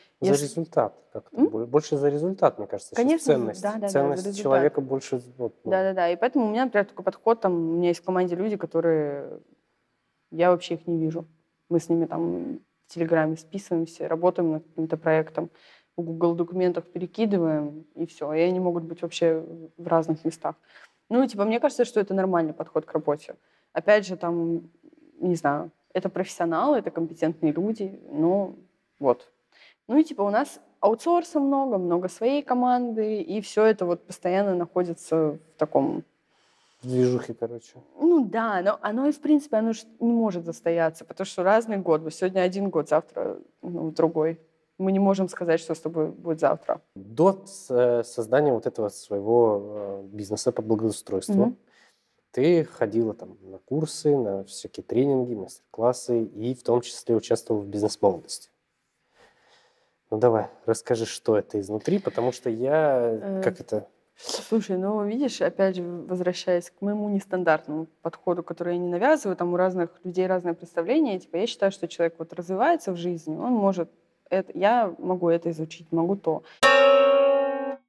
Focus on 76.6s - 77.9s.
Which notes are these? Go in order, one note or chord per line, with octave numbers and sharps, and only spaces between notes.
C4 C#4 A#4 C#5